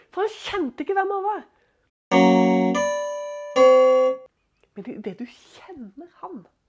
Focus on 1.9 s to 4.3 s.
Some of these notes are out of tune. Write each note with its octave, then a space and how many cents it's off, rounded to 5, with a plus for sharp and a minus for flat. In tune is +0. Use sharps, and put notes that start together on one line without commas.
F#3 +0 A#3 +0 C#4 +0
D5 -5 B5 +0
C4 -25 C#5 +35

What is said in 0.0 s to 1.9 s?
For han kjente ikke hvem han var.